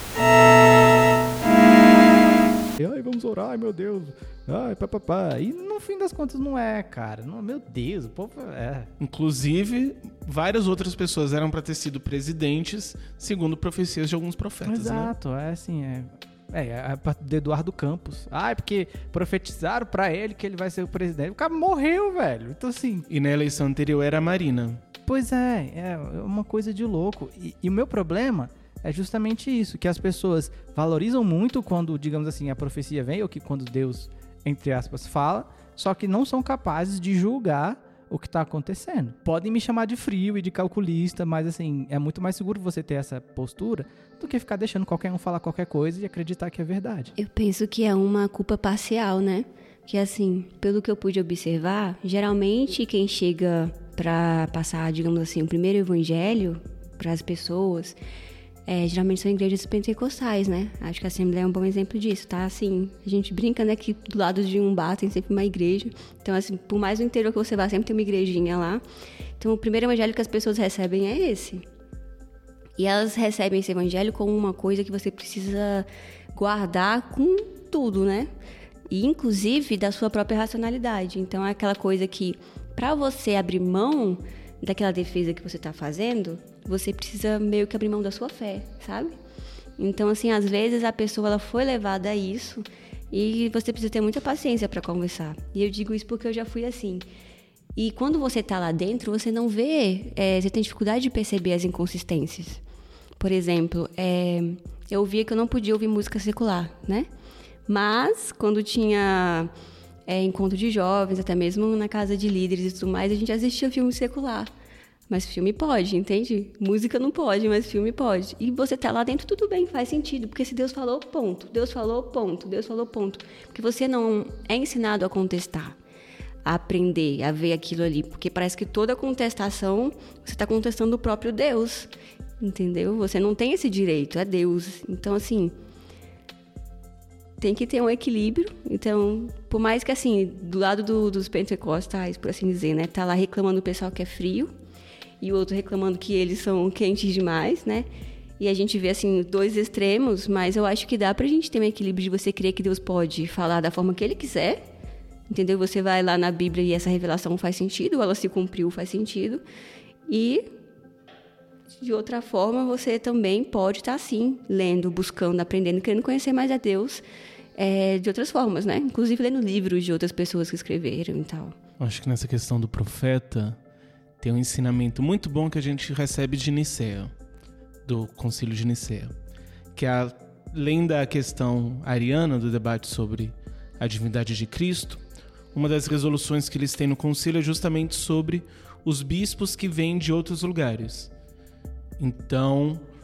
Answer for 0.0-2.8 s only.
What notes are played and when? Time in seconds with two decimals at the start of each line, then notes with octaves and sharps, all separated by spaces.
0.19 B2 A4 E5 A#5
1.45 G#3 A#3 D#4 E4 F5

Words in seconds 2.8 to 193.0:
Aí, ai, vamos orar, ai, meu Deus. Ai, papapá. E no fim das contas não é, cara. Não, meu Deus, o povo é. Inclusive, várias outras pessoas eram para ter sido presidentes, segundo profecias de alguns profetas, né? Exato, né? é assim, é é, é de Eduardo Campos. Ah, é porque profetizaram para ele que ele vai ser o presidente. O cara morreu, velho. Então, assim. E na eleição anterior era a Marina. Pois é, é uma coisa de louco. E, e o meu problema é justamente isso: que as pessoas valorizam muito quando, digamos assim, a profecia vem, ou que quando Deus, entre aspas, fala, só que não são capazes de julgar o que está acontecendo. Podem me chamar de frio e de calculista, mas assim, é muito mais seguro você ter essa postura do que ficar deixando qualquer um falar qualquer coisa e acreditar que é verdade. Eu penso que é uma culpa parcial, né? Que assim, pelo que eu pude observar, geralmente quem chega para passar, digamos assim, o primeiro evangelho para as pessoas é, geralmente são igrejas pentecostais, né? Acho que a Assembleia é um bom exemplo disso, tá? Assim, a gente brinca, né, que do lado de um bar tem sempre uma igreja. Então, assim, por mais no interior que você vá, sempre tem uma igrejinha lá. Então, o primeiro evangelho que as pessoas recebem é esse. E elas recebem esse evangelho como uma coisa que você precisa guardar com tudo, né? E, inclusive, da sua própria racionalidade. Então, é aquela coisa que, para você abrir mão daquela defesa que você está fazendo, você precisa meio que abrir mão da sua fé, sabe? Então, assim, às vezes a pessoa ela foi levada a isso e você precisa ter muita paciência para conversar. E eu digo isso porque eu já fui assim. E quando você está lá dentro, você não vê, é, você tem dificuldade de perceber as inconsistências. Por exemplo, é, eu via que eu não podia ouvir música secular, né? Mas quando tinha é, encontro de jovens, até mesmo na casa de líderes e tudo mais, a gente assistia filme secular. Mas filme pode, entende? Música não pode, mas filme pode. E você tá lá dentro, tudo bem, faz sentido. Porque se Deus falou, ponto. Deus falou, ponto. Deus falou, ponto. Porque você não é ensinado a contestar, a aprender, a ver aquilo ali. Porque parece que toda contestação, você está contestando o próprio Deus. Entendeu? Você não tem esse direito, é Deus. Então, assim, tem que ter um equilíbrio. Então, por mais que assim, do lado do, dos pentecostais, por assim dizer, né, tá lá reclamando o pessoal que é frio e o outro reclamando que eles são quentes demais, né? E a gente vê assim dois extremos, mas eu acho que dá pra gente ter um equilíbrio de você crer que Deus pode falar da forma que ele quiser. Entendeu? Você vai lá na Bíblia e essa revelação faz sentido, ela se cumpriu, faz sentido. E de outra forma, você também pode estar assim, lendo, buscando, aprendendo, querendo conhecer mais a Deus é, de outras formas, né? Inclusive lendo livros de outras pessoas que escreveram e tal. Acho que nessa questão do profeta tem um ensinamento muito bom que a gente recebe de Nicea, do Concílio de Nicea, que é além da questão ariana do debate sobre a divindade de Cristo, uma das resoluções que eles têm no concílio é justamente sobre os bispos que vêm de outros lugares. Então,